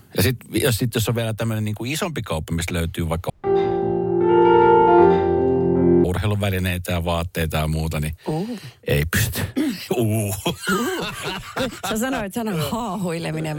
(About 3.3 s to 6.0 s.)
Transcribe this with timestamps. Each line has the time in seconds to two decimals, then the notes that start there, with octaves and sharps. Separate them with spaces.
3.44 A#1 G4
3.63 A#1
3.82 A#1
4.01 A#2
4.21 A#2 A4
4.29 A#4
4.37 A#2 A4
4.45 A#4
4.54 A4
4.60 A#1 A#4
4.69 A4
4.78 A#1
4.87 F4
4.98 F2 G4
5.17 F2
5.37 C3
5.56 F2
5.75 F2